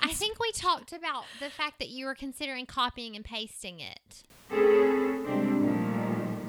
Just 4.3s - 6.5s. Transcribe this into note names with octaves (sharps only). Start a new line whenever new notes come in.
A3 C4 C#4 G#4 A4 B4
C3 G3 G#3 C4 D4
A#2 D#3 F3 G3 A3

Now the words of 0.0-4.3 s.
I think we talked about the fact that you were considering copying and pasting it.